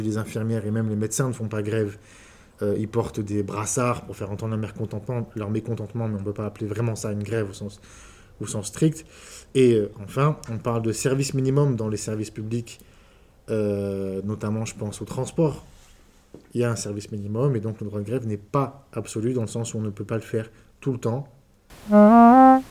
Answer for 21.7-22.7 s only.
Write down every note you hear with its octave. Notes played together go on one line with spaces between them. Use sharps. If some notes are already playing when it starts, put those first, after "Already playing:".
G#3
A#3
C4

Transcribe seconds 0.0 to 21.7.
les infirmières et même les médecins ne font pas grève. Euh, ils portent des brassards pour faire entendre leur mécontentement, leur mécontentement, mais on ne peut pas appeler vraiment ça une grève au sens, au sens strict. Et euh, enfin, on parle de service minimum dans les services publics, euh, notamment, je pense, au transport. Il y a un service minimum et donc le droit de grève n'est pas absolu dans le sens où on ne peut pas le faire tout le temps,